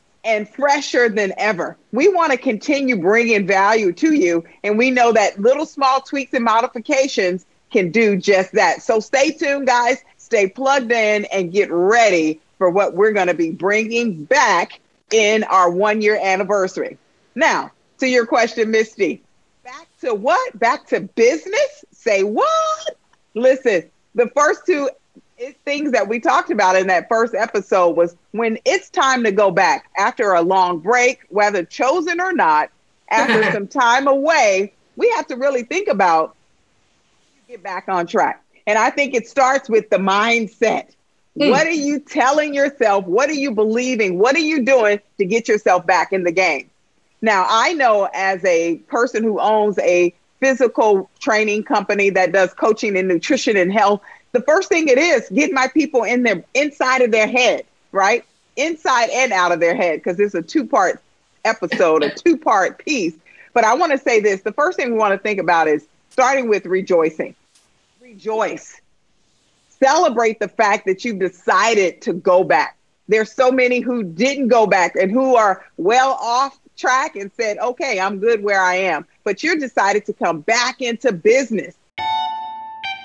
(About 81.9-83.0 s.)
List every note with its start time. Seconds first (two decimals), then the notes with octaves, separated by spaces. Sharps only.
81.99 F#5 A5
82.85 G5